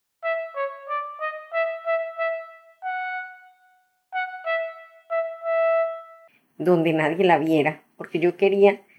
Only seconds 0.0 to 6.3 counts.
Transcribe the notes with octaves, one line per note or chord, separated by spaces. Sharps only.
E5
C#5
D5
D#5
E5
E5
E5
F#5
F#5
E5
E5
E5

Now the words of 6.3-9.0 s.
donde nadie la viera, porque yo quería